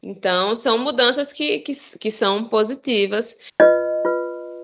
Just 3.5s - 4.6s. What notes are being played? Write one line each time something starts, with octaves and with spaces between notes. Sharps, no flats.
F4 B4 D#5
F4 B4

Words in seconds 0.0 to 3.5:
Então, são mudanças que, que, que são positivas.